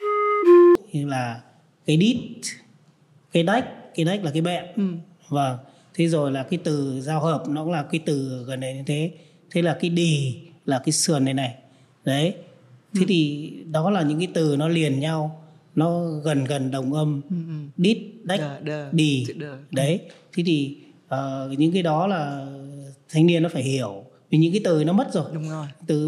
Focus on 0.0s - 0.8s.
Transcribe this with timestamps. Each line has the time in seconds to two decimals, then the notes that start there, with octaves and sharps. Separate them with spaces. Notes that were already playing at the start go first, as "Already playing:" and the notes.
0.01 G#4
0.44 F4